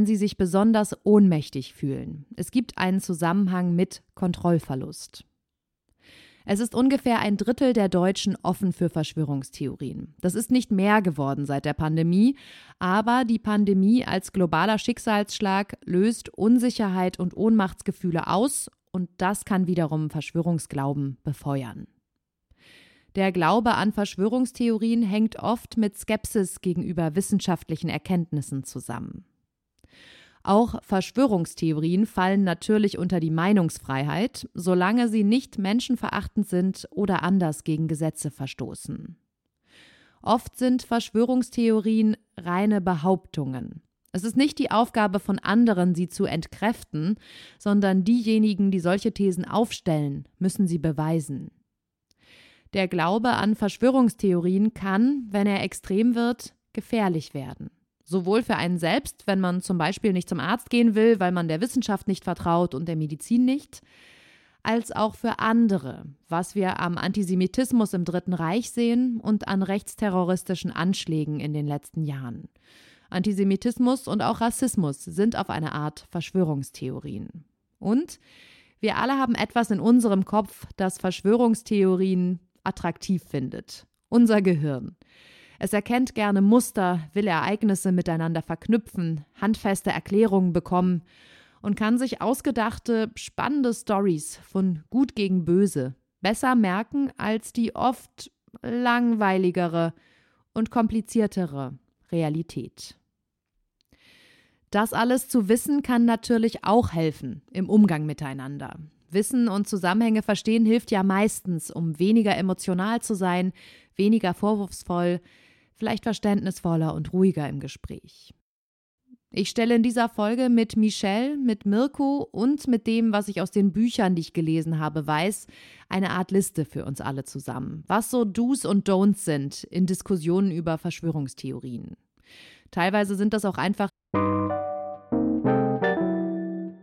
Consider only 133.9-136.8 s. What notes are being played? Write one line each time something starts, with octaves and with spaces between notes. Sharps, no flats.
G2 D#4 B4 D#5 C6 D6
D5 F#5
C2 A#3 C4 D#4
C3 G#3 C4 A4 D#5 G5
F#3 G4 A#4 D5 F#5 A6
F#3 E4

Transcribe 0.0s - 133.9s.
sie sich besonders ohnmächtig fühlen. Es gibt einen Zusammenhang mit Kontrollverlust. Es ist ungefähr ein Drittel der Deutschen offen für Verschwörungstheorien. Das ist nicht mehr geworden seit der Pandemie, aber die Pandemie als globaler Schicksalsschlag löst Unsicherheit und Ohnmachtsgefühle aus und das kann wiederum Verschwörungsglauben befeuern. Der Glaube an Verschwörungstheorien hängt oft mit Skepsis gegenüber wissenschaftlichen Erkenntnissen zusammen. Auch Verschwörungstheorien fallen natürlich unter die Meinungsfreiheit, solange sie nicht menschenverachtend sind oder anders gegen Gesetze verstoßen. Oft sind Verschwörungstheorien reine Behauptungen. Es ist nicht die Aufgabe von anderen, sie zu entkräften, sondern diejenigen, die solche Thesen aufstellen, müssen sie beweisen. Der Glaube an Verschwörungstheorien kann, wenn er extrem wird, gefährlich werden. Sowohl für einen selbst, wenn man zum Beispiel nicht zum Arzt gehen will, weil man der Wissenschaft nicht vertraut und der Medizin nicht, als auch für andere, was wir am Antisemitismus im Dritten Reich sehen und an rechtsterroristischen Anschlägen in den letzten Jahren. Antisemitismus und auch Rassismus sind auf eine Art Verschwörungstheorien. Und wir alle haben etwas in unserem Kopf, das Verschwörungstheorien attraktiv findet. Unser Gehirn. Es erkennt gerne Muster, will Ereignisse miteinander verknüpfen, handfeste Erklärungen bekommen und kann sich ausgedachte, spannende Stories von Gut gegen Böse besser merken als die oft langweiligere und kompliziertere Realität. Das alles zu wissen kann natürlich auch helfen im Umgang miteinander. Wissen und Zusammenhänge verstehen hilft ja meistens, um weniger emotional zu sein, weniger vorwurfsvoll, vielleicht verständnisvoller und ruhiger im Gespräch. Ich stelle in dieser Folge mit Michelle, mit Mirko und mit dem, was ich aus den Büchern, die ich gelesen habe, weiß, eine Art Liste für uns alle zusammen, was so Do's und Don'ts sind in Diskussionen über Verschwörungstheorien. Teilweise sind das auch einfach